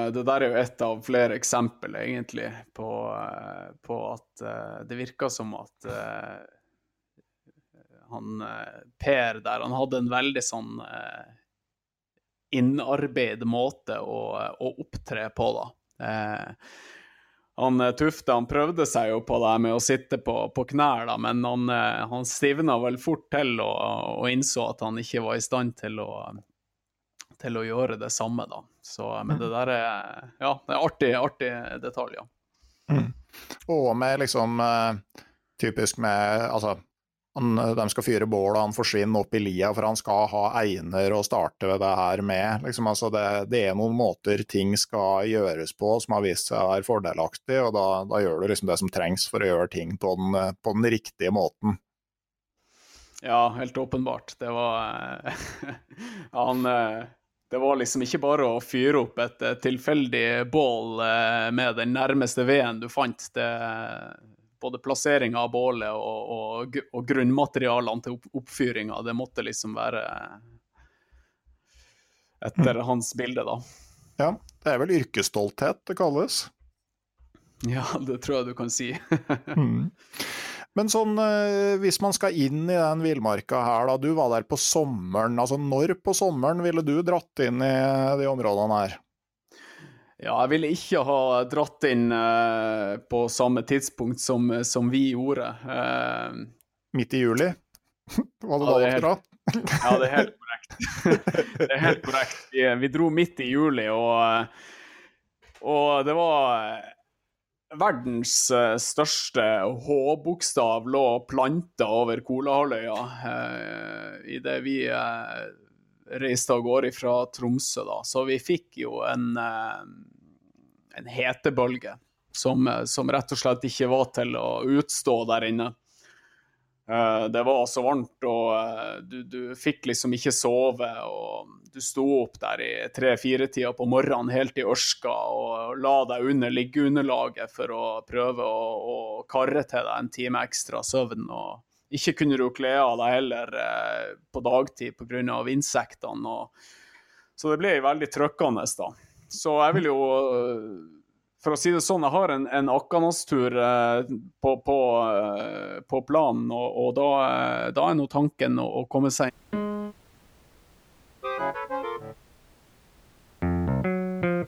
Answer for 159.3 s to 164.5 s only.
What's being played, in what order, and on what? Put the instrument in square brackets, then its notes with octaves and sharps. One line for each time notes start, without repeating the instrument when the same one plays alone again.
[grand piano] G#3
[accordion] G4 C5 D6 D#6
C#3 F#3 E4 G#4 F#6
A4 B4 C#5
C#4 C5
F4 A4 A#4 C6 D6
A2 D3
[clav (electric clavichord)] F2
C2
F#3
F3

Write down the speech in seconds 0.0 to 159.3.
det, der er jo et av flere eksempler, egentlig, på, på at det virker som at han eh, Per der, han hadde en veldig sånn eh, innarbeidet måte å, å, opptre på, da. Eh, han eh, Tufte han prøvde seg jo på det med å sitte på, på knær, da, men han, eh, han stivna vel fort til og, og, innså at han ikke var i stand til å, til å gjøre det samme. da. Så, men det der er ja, det er artig, artig detalj, ja. Mm. Og med liksom typisk med altså han, de skal fyre bål, og han forsvinner opp i lia for han skal ha einer å starte det her med. Liksom, altså det, det, er noen måter ting skal gjøres på som har vist seg å være fordelaktig, og da, da gjør du liksom det som trengs for å gjøre ting på den, på den riktige måten. Ja, helt åpenbart. Det var Han Det var liksom ikke bare å fyre opp et tilfeldig bål eh, med den nærmeste veden du fant. Det både plasseringa av bålet og, og, og, grunnmaterialene til opp, oppfyringa. Det måtte liksom være etter mm. hans bilde, da. Ja, det er vel yrkesstolthet det kalles? Ja, det tror jeg du kan si. mm. Men sånn, eh, hvis man skal inn i den villmarka her, da. Du var der på sommeren. altså Når på sommeren ville du dratt inn i de områdene her? Ja, jeg ville ikke ha dratt inn uh, på samme tidspunkt som, som vi gjorde. Uh, Midt i juli? Var det ja, da dere Ja, det er helt korrekt. det er helt korrekt. Vi, vi dro midt i juli, og, og det var verdens største H-bokstav lå planta over Kolahalvøya uh, idet vi uh, reiste av gårde fra Tromsø, da. Så vi fikk jo en, eh, en hetebølge som, eh, som, rett og slett ikke var til å utstå der inne. Eh, det var så varmt, og du, du fikk liksom ikke sove. og Du sto opp der i tre-fire-tida på morgenen helt i ørska og la deg under liggeunderlaget for å prøve å, å karre til deg en time ekstra søvn. og ikke kunne du kle av deg heller eh, på dagtid pga. insektene. Og, så det ble veldig trøkkende, da. Så jeg vil jo For å si det sånn, jeg har en, en Akanas-tur eh, på, på, eh, på, planen, og, og da, eh, da, er nå tanken å, å, komme seg